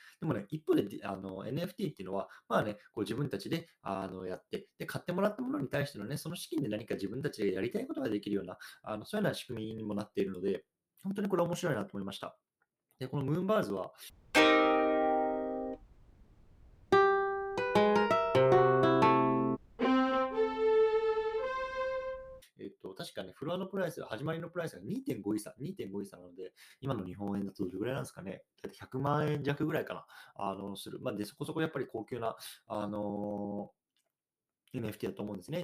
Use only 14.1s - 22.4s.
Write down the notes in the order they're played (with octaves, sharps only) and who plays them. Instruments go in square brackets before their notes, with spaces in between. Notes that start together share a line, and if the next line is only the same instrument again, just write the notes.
[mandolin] C4 D#4 G4 A#4
[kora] G4
B4
G#3
A#4
E5
C3
F#4
E4
A3
[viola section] C4
A4
C5